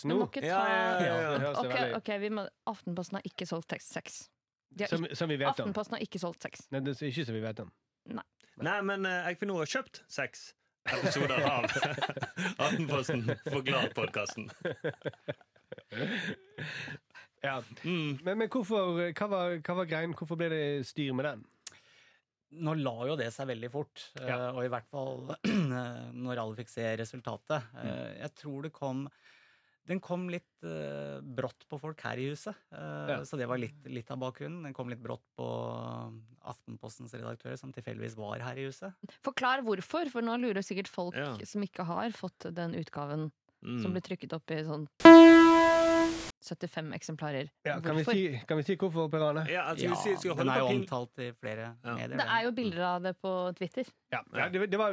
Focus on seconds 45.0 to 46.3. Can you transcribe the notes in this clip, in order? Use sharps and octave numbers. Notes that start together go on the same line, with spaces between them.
E4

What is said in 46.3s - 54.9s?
75 eksemplarer. Ja, kan, vi si, kan vi si hvorfor, Per Arne? Ja, altså, Ja, skal den er jo omtalt i flere Ja. medier. Det er jo bilder av det på Twitter. Ja, ja, det, det var,